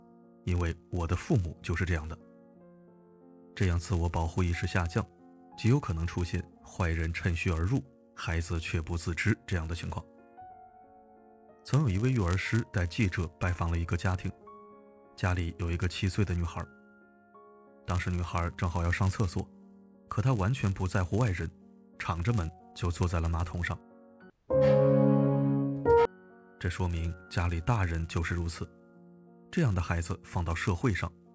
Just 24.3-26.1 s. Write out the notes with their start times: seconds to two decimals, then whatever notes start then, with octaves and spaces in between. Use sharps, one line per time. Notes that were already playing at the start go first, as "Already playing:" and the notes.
24.50 C#3 G#3 C#4 C5
25.85 A#4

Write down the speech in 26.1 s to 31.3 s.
这说明家里大人就是如此，这样的孩子放到社会上，